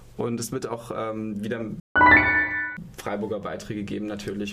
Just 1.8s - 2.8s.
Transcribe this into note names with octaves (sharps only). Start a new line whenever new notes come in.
F#6
B5
B6
A6
C#7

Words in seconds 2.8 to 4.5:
Freiburger Beiträge geben natürlich.